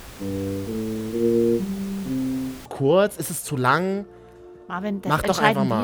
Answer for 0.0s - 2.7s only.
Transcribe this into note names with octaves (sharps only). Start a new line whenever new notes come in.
G2
A2
A#2
G3
C3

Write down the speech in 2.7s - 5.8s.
kurz? Ist es zu lang? Marvin, das Mach doch einfach mal.